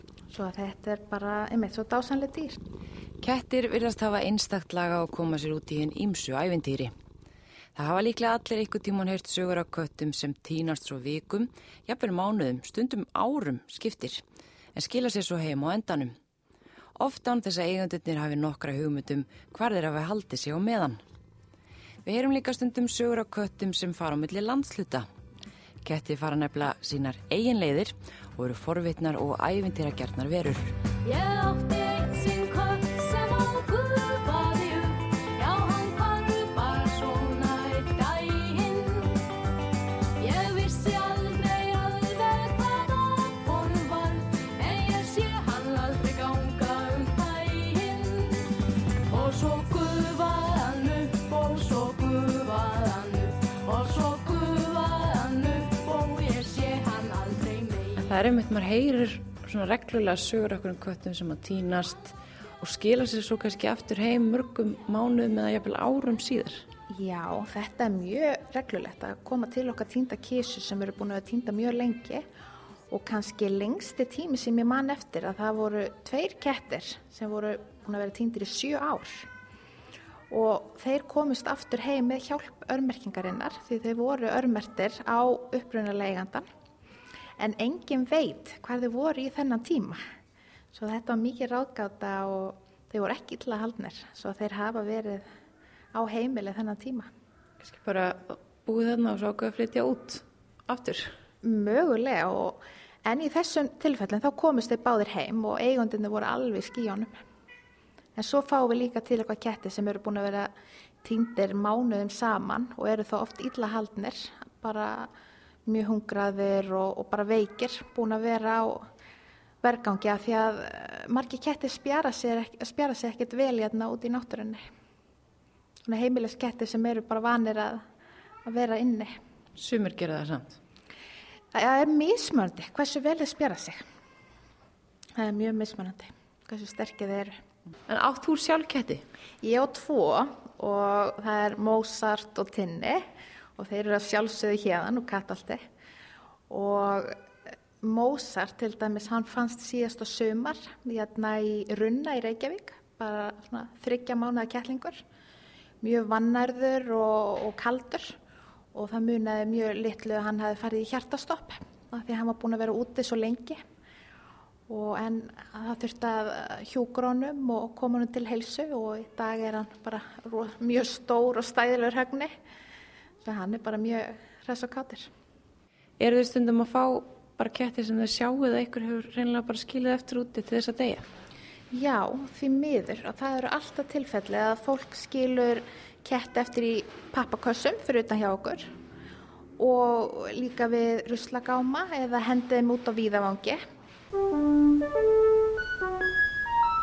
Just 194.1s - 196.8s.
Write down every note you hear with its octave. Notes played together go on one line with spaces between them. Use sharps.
G4
D4
D5
A4
A4
F#6
F#4
G#6
A#5
E6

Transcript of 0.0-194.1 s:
svo að þetta er bara einmitt svo dásanlega dýr. Kettir virðast hafa einstakt laga og koma sér út í hinn ímsu ævintýri. Það hafa líklega allir einhver tíman heyrt sögur af köttum sem týnast svo vikum, jafnvel mánuðum, stundum árum skiptir, en skila sér svo heim á endanum. Oftan þess að eigandunir hafi nokkra hugmyndum hvar þeir hafi haldið sig á meðan. Við heyrum líka stundum sögur af köttum sem fara á milli landsluta. Ketti fara nefnilega sínar eiginleiðir og eru forvitnar og ævintýra gertnar verur. Það er einmitt, maður heyrir svona reglulega sögur okkur um köttum sem að týnast og skila sér svo kannski aftur heim mörgum mánuðum eða jafnvel árum síðar. Já, þetta er mjög reglulegt að koma til okkar týnda kísu sem eru búin að týnda mjög lengi og kannski lengsti tími sem ég man eftir að það voru tveir kettir sem voru búin að vera týndir í sjö ár og þeir komist aftur heim með hjálp örmerkingarinnar því þeir voru örmertir á upprunaleigandan en engin veit hvað þau voru í þennan tíma. Svo þetta var mikið ráðgáta og þau voru ekki illa haldnir, svo þeir hafa verið á heimilið þennan tíma. Kanski bara búið þarna og svo ákveða að flytja út aftur? Mögulega og en í þessum tilfellin þá komist þau báðir heim og eigundinu voru alveg skíjónum. En svo fáum við líka til eitthvað ketti sem eru búin að vera týndir mánuðum saman og eru þá oft illa haldnir, bara mjög hungraðir og, og bara veikir búin að vera á vergangi af því að eh, margi kettir spjara sig, spjara sig ekkert vel hérna út í náttúrunni. Svona heimilisketti sem eru bara vanir að, að vera inni. Sumir gera það samt? Það er mismöndi hversu vel þið spjara sig. Það er mjög mismöndi hversu sterkið þeir eru. En átt þú sjálf ketti? Ég á tvo og það er Mozart og Tinni og þeir eru að sjálfsögðu hérðan og kattaldi og Mozart til dæmis, hann fannst síðast á sömar hérna í Runna í Reykjavík, bara svona þryggja mánuða kettlingur, mjög vannærður og, og kaldur. Og það muniði mjög litlu að hann hefði farið í hjartastopp af því að hann var búin að vera úti svo lengi. Og en það þurfti að hjúgrónum og hann til heilsu. Og í dag er hann bara mjög stór og stæðilegur högni hann er bara mjög hress og kátir. Er þau stundum að fá bara kettir sem þau sjáu eða ykkur hefur reynilega bara skilið eftir úti til þess að deyja? Já, því miður og það eru alltaf tilfelli að fólk skilur kett eftir í pappakossum fyrir utan hjá okkur og líka við ruslagáma eða hendiðum út á víðavangi.